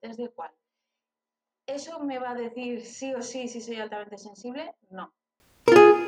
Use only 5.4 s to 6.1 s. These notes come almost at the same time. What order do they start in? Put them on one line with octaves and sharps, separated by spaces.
A#4 F4 G#4